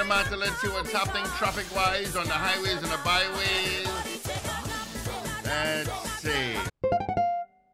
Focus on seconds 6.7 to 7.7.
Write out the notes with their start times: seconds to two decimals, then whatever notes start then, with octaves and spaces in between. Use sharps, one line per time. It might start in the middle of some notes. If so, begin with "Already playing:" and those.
6.84 C5
6.92 F5
7.00 G5
7.09 F#5
7.17 F5